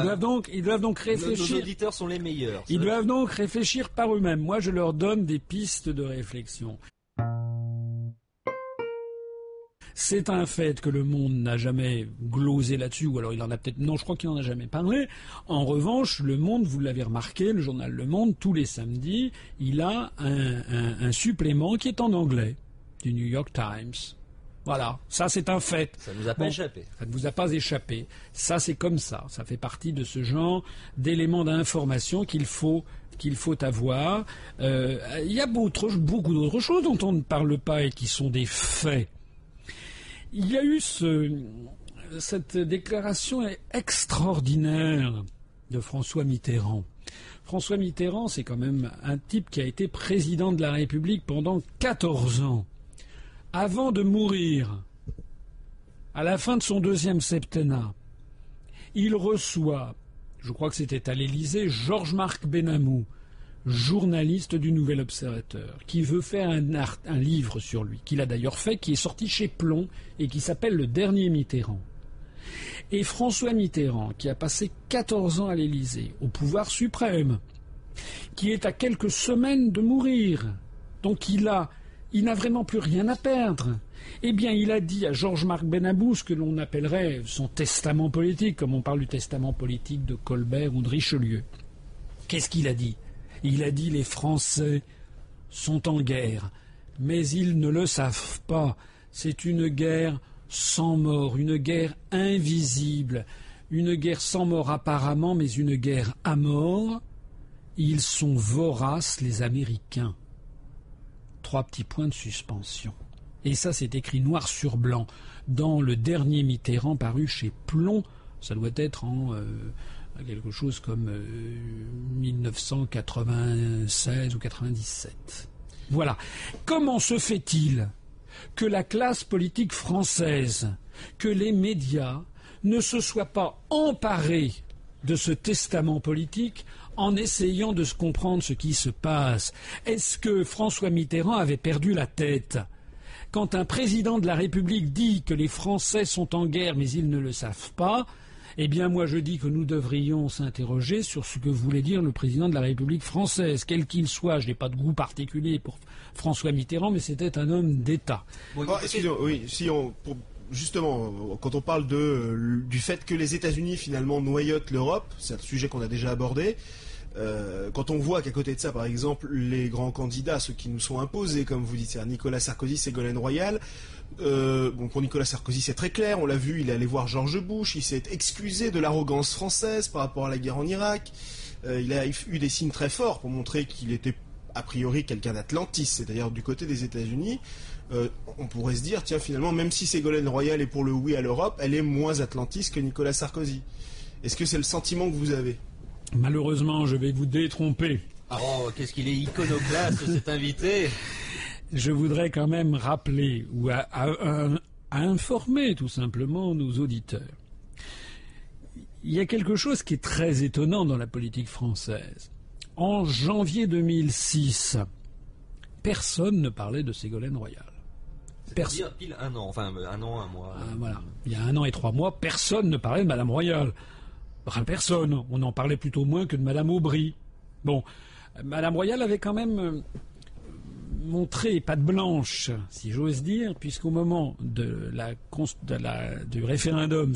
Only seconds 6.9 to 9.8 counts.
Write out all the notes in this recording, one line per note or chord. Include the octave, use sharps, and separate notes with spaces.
A#2
C5
A#4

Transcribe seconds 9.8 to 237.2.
C'est un fait que le monde n'a jamais glosé là-dessus, ou alors il en a peut-être... Non, je crois qu'il n'en a jamais parlé. En revanche, le monde, vous l'avez remarqué, le journal Le Monde, tous les samedis, il a un, un- un supplément qui est en anglais, du New York Times. Voilà, ça c'est un fait. Ça nous a pas Bon. échappé. Ça ne vous a pas échappé. Ça, c'est comme ça. Ça fait partie de ce genre d'éléments d'information qu'il faut qu'il faut avoir. Euh, Il y a beaucoup d'autres choses dont on ne parle pas et qui sont des faits. Il y a eu ce, cette déclaration extraordinaire de François Mitterrand. François Mitterrand, c'est quand même un type qui a été président de la République pendant 14 ans. Avant de mourir, à la fin de son deuxième septennat, il reçoit, je crois que c'était à l'Élysée, Georges-Marc Benamou, journaliste du Nouvel Observateur, qui veut faire un, livre sur lui, qu'il a d'ailleurs fait, qui est sorti chez Plomb et qui s'appelle Le Dernier Mitterrand. Et François Mitterrand, qui a passé 14 ans à l'Élysée, au pouvoir suprême, qui est à quelques semaines de mourir, donc il a, il n'a vraiment plus rien à perdre. Eh bien, il a dit à Georges-Marc Benabou ce que l'on appellerait son testament politique, comme on parle du testament politique de Colbert ou de Richelieu. Qu'est-ce qu'il a dit? Il a dit les Français sont en guerre, mais ils ne le savent pas. C'est une guerre sans mort, une guerre invisible, une guerre sans mort apparemment, mais une guerre à mort. Ils sont voraces, les Américains. Trois petits points de suspension. Et ça, c'est écrit noir sur blanc dans le dernier Mitterrand paru chez Plomb. Ça doit être en euh, quelque chose comme euh, 1996 ou 97. Voilà. Comment se fait-il que la classe politique française, que les médias ne se soient pas emparés de ce testament politique en essayant de se comprendre ce qui se passe. Est-ce que François Mitterrand avait perdu la tête quand un président de la République dit que les Français sont en guerre mais ils ne le savent pas, eh bien moi je dis que nous devrions s'interroger sur ce que voulait dire le président de la République française, quel qu'il soit. Je n'ai pas de goût particulier pour François Mitterrand, mais c'était un homme d'État. Bon, écoutez, excusez-moi, oui, si on, pour- justement, euh, quand on parle euh, du fait que les États-Unis finalement noyotent l'Europe, c'est un sujet qu'on a déjà abordé. euh, quand on voit qu'à côté de ça, par exemple, les grands candidats, ceux qui nous sont imposés, comme vous dites, c'est Nicolas Sarkozy, Ségolène Royal. Bon, pour Nicolas Sarkozy, c'est très clair. On l'a vu, il est allé voir George Bush. Il s'est excusé de l'arrogance française par rapport à la guerre en Irak. Il a eu des signes très forts pour montrer qu'il était a priori quelqu'un d'atlantiste, c'est-à-dire du côté des États-Unis. Euh, on pourrait se dire, tiens, finalement, même si Ségolène Royal est pour le oui à l'Europe, elle est moins atlantiste que Nicolas Sarkozy. Est-ce que c'est le sentiment que vous avez? Malheureusement, je vais vous détromper. Oh, qu'est-ce qu'il est iconoclaste cet invité Je voudrais quand même rappeler ou à, à- à- à informer tout simplement nos auditeurs. Il y a quelque chose qui est très étonnant dans la politique française. En janvier 2006, personne ne parlait de Ségolène Royal. Personne. Dire pile un an, enfin un an, un mois. Ah, voilà. Il y a un an et trois mois, personne ne parlait de Madame Royal. Enfin, personne. On en parlait plutôt moins que de Madame Aubry. Bon, Madame Royal avait quand même euh, montré patte blanche, si j'ose dire, puisqu'au moment de la, cons- de la- du référendum